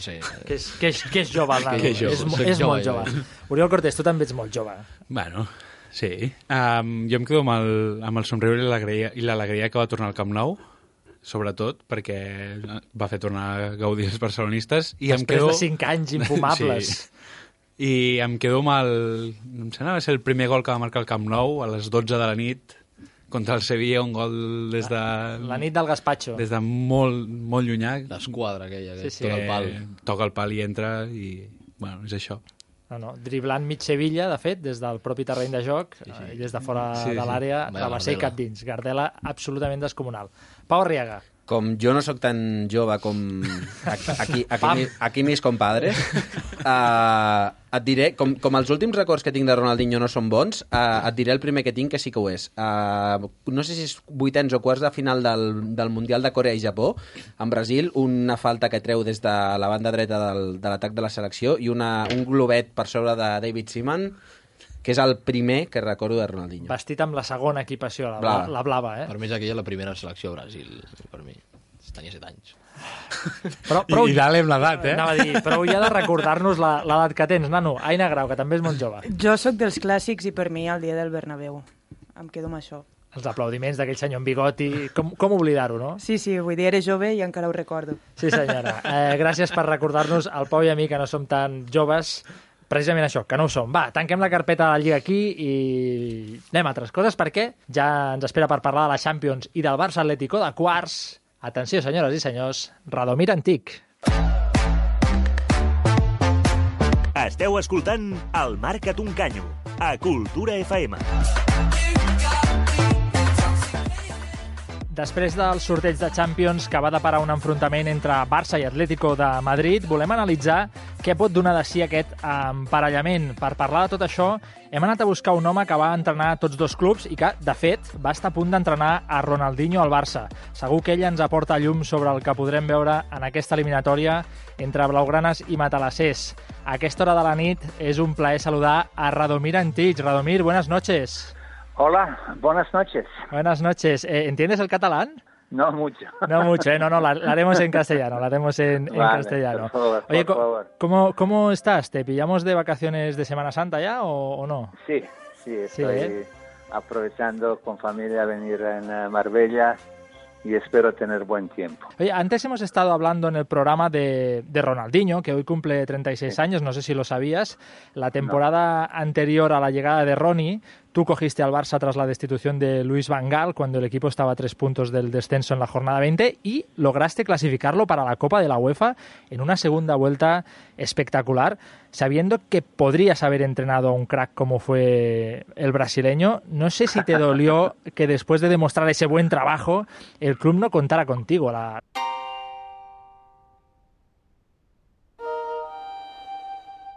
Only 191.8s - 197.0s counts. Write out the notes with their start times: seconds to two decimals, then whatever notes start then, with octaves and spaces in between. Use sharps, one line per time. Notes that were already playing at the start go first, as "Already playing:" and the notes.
191.95 G4 C5 A#5
195.21 A#4 D#5
195.67 G5